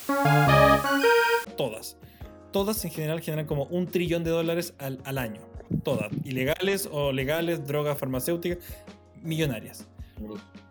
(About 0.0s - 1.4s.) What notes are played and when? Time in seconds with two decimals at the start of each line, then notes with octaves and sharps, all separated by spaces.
0.09 C#4
0.25 D3 F5 G#5
0.46 C#2 C#3 D5 D#5 G#5
0.84 C#4 F#6
1.00 A#4 G6 D#7